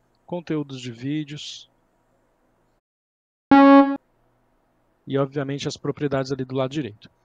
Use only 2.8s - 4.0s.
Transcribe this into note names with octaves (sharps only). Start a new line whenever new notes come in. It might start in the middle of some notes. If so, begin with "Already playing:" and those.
C#4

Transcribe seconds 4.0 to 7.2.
e, obviamente, as propriedades ali do lado direito.